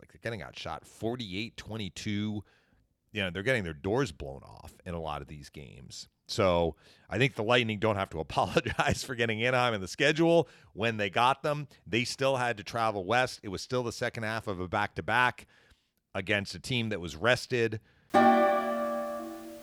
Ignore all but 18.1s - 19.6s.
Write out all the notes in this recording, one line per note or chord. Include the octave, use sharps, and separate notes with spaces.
A#3 E4 F#4 D5 G5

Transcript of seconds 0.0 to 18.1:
Like they're getting outshot 48-22. You know, they're getting their doors blown off in a lot of these games. So I think the Lightning don't have to apologize for getting Anaheim in the schedule. When they got them, they still had to travel west. It was still the second half of a back to back against a team that was rested.